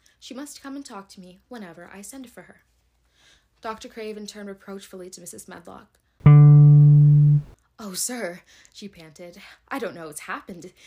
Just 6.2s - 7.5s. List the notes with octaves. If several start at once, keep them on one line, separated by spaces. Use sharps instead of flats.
D3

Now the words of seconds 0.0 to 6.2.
She must come and talk to me whenever I send for her. Dr. Craven turned reproachfully to Mrs. Medlock.